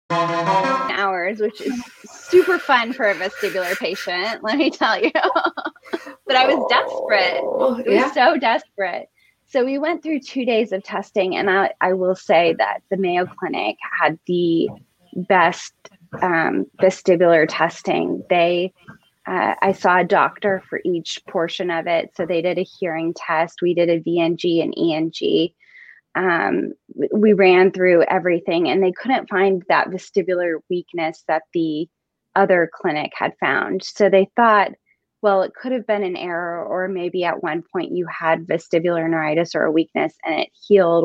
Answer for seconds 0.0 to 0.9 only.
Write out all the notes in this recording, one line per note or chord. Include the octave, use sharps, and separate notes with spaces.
E3
E3
F#3
C4